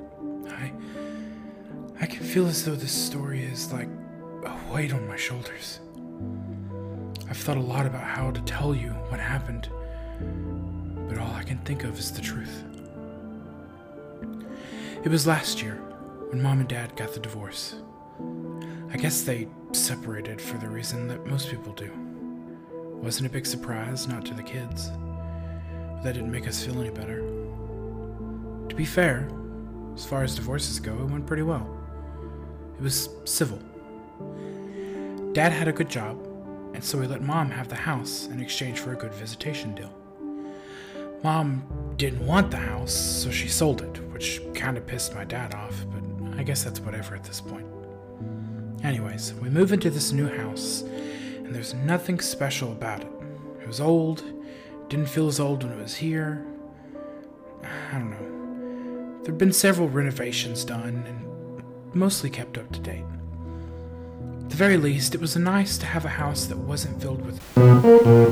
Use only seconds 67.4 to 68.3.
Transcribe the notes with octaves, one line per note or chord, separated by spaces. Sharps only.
B2
A#3
A#2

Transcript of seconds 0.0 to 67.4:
I I can feel as though this story is like a weight on my shoulders. I've thought a lot about how to tell you what happened, but all I can think of is the truth. It was last year when mom and dad got the divorce. I guess they separated for the reason that most people do. Wasn't a big surprise, not to the kids that didn't make us feel any better. To be fair, as far as divorces go, it went pretty well. It was civil. Dad had a good job, and so we let Mom have the house in exchange for a good visitation deal. Mom didn't want the house, so she sold it, which kind of pissed my dad off, but I guess that's whatever at this point. Anyways, we move into this new house, and there's nothing special about it. It was old, didn't feel as old when it was here. I don't know. There've been several renovations done and mostly kept up to date. At the very least, it was nice to have a house that wasn't filled with